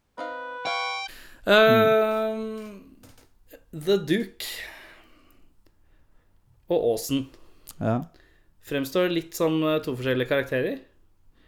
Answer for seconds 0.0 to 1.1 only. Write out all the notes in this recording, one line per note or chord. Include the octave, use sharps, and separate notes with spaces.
C4 D#4 B4 F5
C#5 F5 G5 C#6